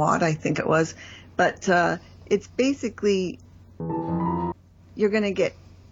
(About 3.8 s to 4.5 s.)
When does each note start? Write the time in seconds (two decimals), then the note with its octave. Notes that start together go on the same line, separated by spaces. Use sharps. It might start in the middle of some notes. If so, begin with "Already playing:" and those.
Already playing: E2
3.90 E3 A5
4.08 F2
4.20 B5
4.25 F3 A#5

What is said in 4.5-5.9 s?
you're going to get